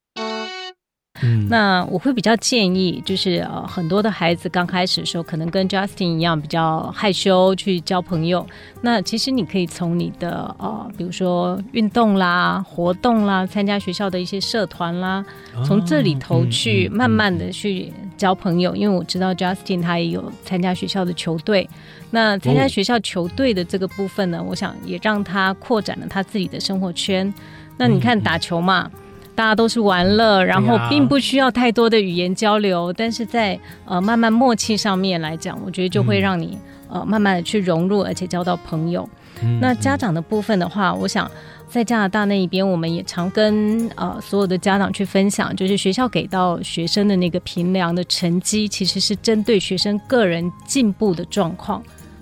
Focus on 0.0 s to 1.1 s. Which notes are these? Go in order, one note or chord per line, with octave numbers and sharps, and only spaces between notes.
A3 F#4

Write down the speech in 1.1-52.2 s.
嗯，那我会比较建议，就是呃很多的孩子刚开始的时候，可能跟 Justin 一样比较害羞去交朋友。那其实你可以从你的呃，比如说运动啦、活动啦、参加学校的一些社团啦，从这里头去慢慢的去交朋友。因为我知道 Justin 他也有参加学校的球队。那参加学校球队的这个部分呢，我想也让他扩展了他自己的生活圈。那你看打球嘛，大家都是玩乐，然后并不需要太多的语言交流，但是在呃慢慢默契上面来讲，我觉得就会让你呃慢慢的去融入，而且交到朋友。那家长的部分的话，我想。在加拿大那一边，我们也常跟呃所有的家长去分享，就是学校给到学生的那个评量的成绩，其实是针对学生个人进步的状况